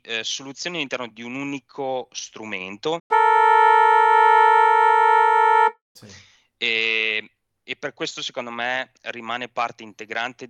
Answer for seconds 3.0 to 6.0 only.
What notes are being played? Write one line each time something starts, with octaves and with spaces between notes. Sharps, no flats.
A4 A#4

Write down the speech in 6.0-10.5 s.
Sì, e, e per questo secondo me rimane parte integrante,